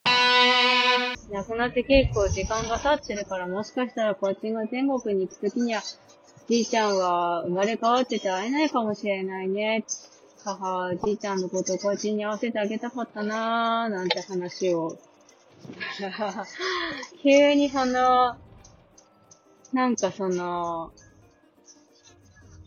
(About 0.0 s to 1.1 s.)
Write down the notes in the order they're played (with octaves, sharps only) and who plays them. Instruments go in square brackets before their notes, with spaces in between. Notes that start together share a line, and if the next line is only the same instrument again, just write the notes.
[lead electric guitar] B3